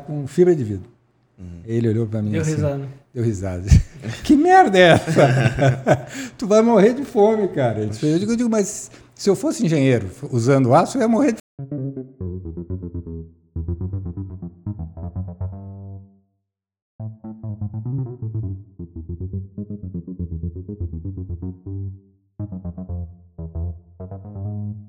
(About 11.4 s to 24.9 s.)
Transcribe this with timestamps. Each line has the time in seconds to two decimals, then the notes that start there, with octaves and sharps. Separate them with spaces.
11.59 C#3
11.71 D3
11.78 C3
11.84 C#3
11.96 C3
12.21 F#2
12.27 F2
12.32 F#2
12.45 E2
12.57 F2
12.70 F#2
12.83 F2
12.94 F2
13.06 E2
13.56 E2
13.68 F2
13.81 F#2
13.93 G2
14.05 F2
14.17 G2
14.30 F#2
14.42 F2
14.66 G#2
14.79 E2
14.97 E2
15.03 F2
15.16 F#2
15.27 F2
15.41 F#2
15.52 G2
17.00 A2
17.24 A2
17.43 A2
17.49 G#2
17.61 G#2
17.74 A2
17.85 B2
17.92 C#3
17.98 C3
18.06 A#2
18.10 B2
18.22 A2
18.34 A2
18.43 F#2
18.48 G2
18.79 F2
18.96 E2
19.09 F2
19.20 F#2
19.33 G2
19.58 G#2
19.70 G#2
19.83 F#2
19.94 F2
20.07 F#2
20.19 F2
20.31 E2
20.43 F2
20.56 F#2
20.68 G#2
20.80 F2
20.93 E2
21.05 G2
21.17 F#2
21.29 F2
21.42 F#2
21.66 G2
22.39 G#2
22.52 F#2
22.65 F2
22.77 F#2
22.89 F2
23.38 E2
23.55 E2
23.63 F2
24.00 F#2
24.11 G2
24.24 G#2
24.35 G2
24.45 G#2